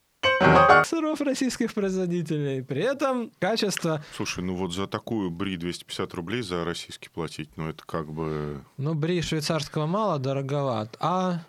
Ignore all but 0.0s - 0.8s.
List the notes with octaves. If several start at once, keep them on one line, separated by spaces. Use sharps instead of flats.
C5 C#7 F#7
E2 C3 D#3 F#3
C5 C#5 G5 C#6 D#6
D#3 G#4 D5 F#5 C#6 F6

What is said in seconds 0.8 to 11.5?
сыров российских производителей. При этом качество, Слушай, ну вот за такую бри 250 рублей за российский платить, ну это как бы... ну, бри швейцарского мало, дороговат. А